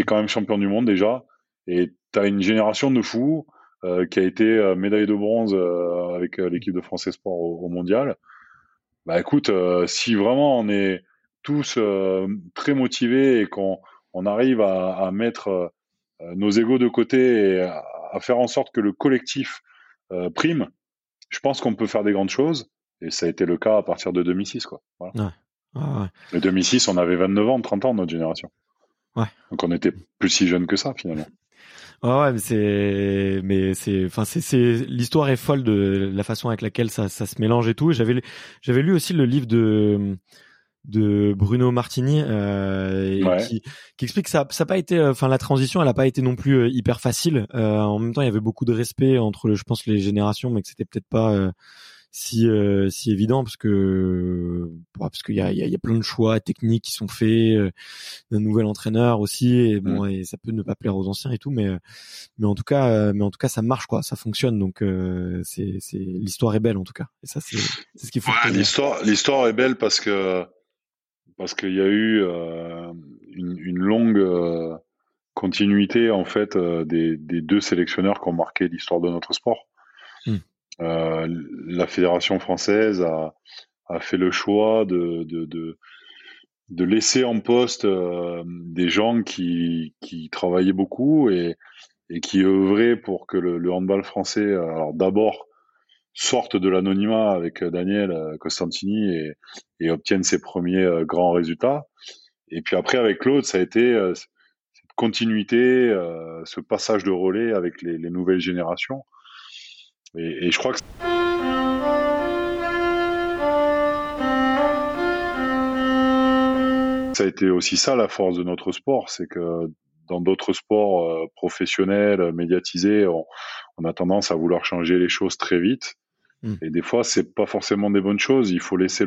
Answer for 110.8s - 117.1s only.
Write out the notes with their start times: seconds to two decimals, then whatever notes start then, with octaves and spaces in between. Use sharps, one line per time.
111.02 F4
111.42 C4
111.81 D4
112.20 F4
112.59 F4
113.39 D4
114.18 C4
114.57 D4
114.96 F4
115.36 C4
115.75 C4
116.55 C4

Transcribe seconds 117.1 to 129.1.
ça a été aussi ça la force de notre sport, c'est que dans d'autres sports professionnels, médiatisés, on, on, a tendance à vouloir changer les choses très vite. Mmh. Et des fois, c'est pas forcément des bonnes choses. Il faut laisser